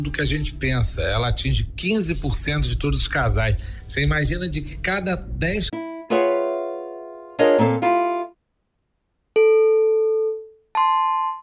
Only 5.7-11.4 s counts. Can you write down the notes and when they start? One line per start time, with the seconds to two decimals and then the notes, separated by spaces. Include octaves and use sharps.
5.73 E4
6.10 F4 G#4 B4 C#5 E5 F#5
7.39 D4 F4 G#4 A#4 C#5 D#5
7.58 A#2 A#3 C4 A4
7.82 E4 F4 G4 F5
9.36 A4
10.75 A5 C6